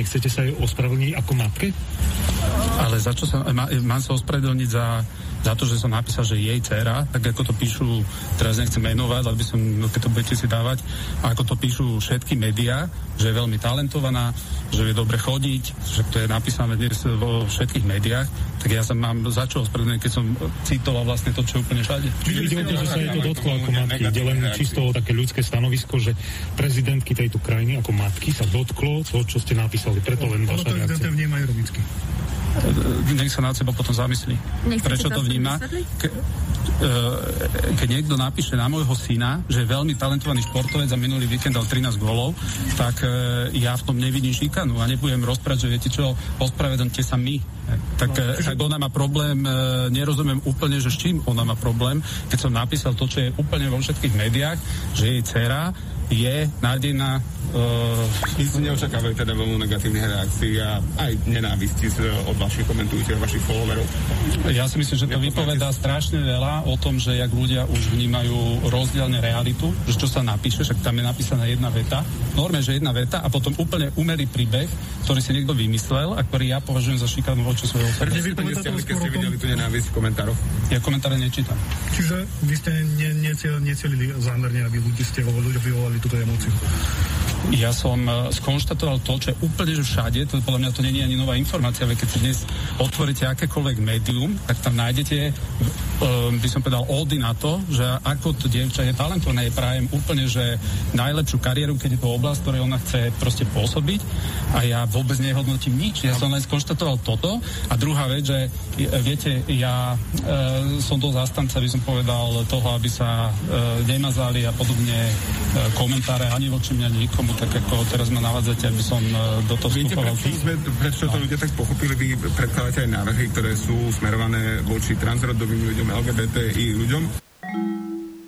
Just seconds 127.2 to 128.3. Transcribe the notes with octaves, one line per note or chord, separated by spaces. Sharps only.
F#3
G#3
E4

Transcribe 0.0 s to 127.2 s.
Nechcete sa jej ospravedlniť ako matke? Ale za čo sa, má, mám sa ospravedlniť za za to, že som napísal, že jej dcera, tak ako to píšu, teraz nechcem menovať, ale by som, no, keď to budete si dávať, a ako to píšu všetky médiá, že je veľmi talentovaná, že vie dobre chodiť, že to je napísané dnes vo všetkých médiách, tak ja sa mám za čo ospravedlniť, keď som citoval vlastne to, čo je úplne všade. Čiže ide o to, že sa je to dotklo ako matky. Ide len čisto o také ľudské stanovisko, že prezidentky tejto krajiny ako matky sa dotklo to, čo ste napísali. Preto len vaša reakcia. vnímajú ironicky nech sa nad seba potom zamyslí. Nechcete Prečo to, vníma? Ke, uh, keď niekto napíše na môjho syna, že je veľmi talentovaný športovec a minulý víkend dal 13 gólov, tak uh, ja v tom nevidím šikanu a nebudem rozprávať, že viete čo, ospravedlňte sa my. Tak, no, tak ona má problém, nerozumiem úplne, že s čím ona má problém, keď som napísal to, čo je úplne vo všetkých médiách, že jej dcera je nádejná Uh, vy si neočakávajú teda veľmi negatívnych reakcií a aj nenávisti z, od vašich komentujúcich, vašich followerov. Ja si myslím, že to vypovedá strašne veľa o tom, že jak ľudia už vnímajú rozdielne realitu, že čo sa napíše, však tam je napísaná jedna veta, norme, že jedna veta a potom úplne umerý príbeh, ktorý si niekto vymyslel a ktorý ja považujem za šikanu voči svojho osobe. Prečo vy keď ste videli tú nenávisť v komentároch? Ja komentáre nečítam. Čiže vy ste necelili zámerne, aby ľudí ste vyvolali túto emóciu? Ja som e, skonštatoval to, čo je úplne že všade, to podľa mňa to nie je ani nová informácia, veď keď si dnes otvoríte akékoľvek médium, tak tam nájdete, by som povedal, oldy na to, že ako to dievča je talentované, je prajem úplne, že najlepšiu kariéru, keď je to oblasť, ktorej ona chce proste pôsobiť. A ja vôbec nehodnotím nič, ja som len skonštatoval toto. A druhá vec, že viete, ja e, som to zastanca, by som povedal, toho, aby sa e, nemazali a podobne e, komentáre ani voči mňa, nikomu tak ako teraz ma navádzate, aby som e, do toho Viete, prečo, sme, prečo to ľudia tak pochopili? Vy predkladáte aj návrhy, ktoré sú smerované voči transrodovým ľuďom, LGBTI ľuďom